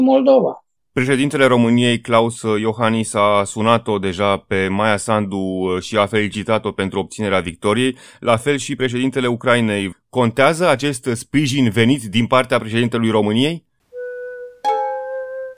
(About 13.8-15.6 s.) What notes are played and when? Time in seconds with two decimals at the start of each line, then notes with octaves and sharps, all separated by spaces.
13.93 B4
14.65 A4 C5 G#5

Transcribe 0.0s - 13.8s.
Moldova. Președintele României, Klaus Iohannis, a sunat-o deja pe Maia Sandu uh, și a felicitat-o pentru obținerea victoriei. La fel și președintele Ucrainei. Contează acest sprijin venit din partea președintelui României?